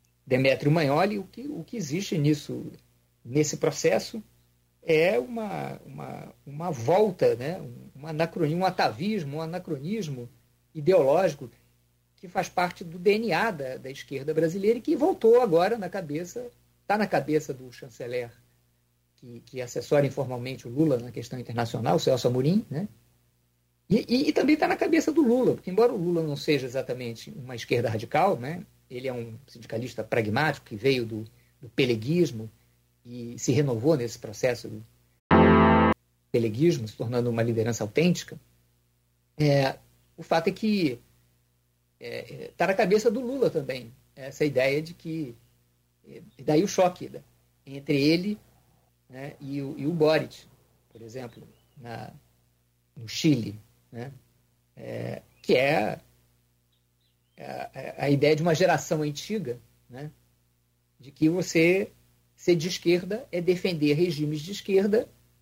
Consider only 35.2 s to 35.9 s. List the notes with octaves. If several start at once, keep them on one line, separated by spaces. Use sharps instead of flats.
F2 E3 A3 C4 G4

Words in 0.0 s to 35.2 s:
Demétrio Magnoli, o que, o que existe nisso, nesse processo é uma, uma, uma volta, né? um, anacronismo, um atavismo, um anacronismo ideológico que faz parte do DNA da, da esquerda brasileira e que voltou agora na cabeça, está na cabeça do chanceler que, que assessora informalmente o Lula na questão internacional, o Celso Amorim, né? E, e, e também está na cabeça do Lula, porque embora o Lula não seja exatamente uma esquerda radical, né, ele é um sindicalista pragmático que veio do, do peleguismo e se renovou nesse processo do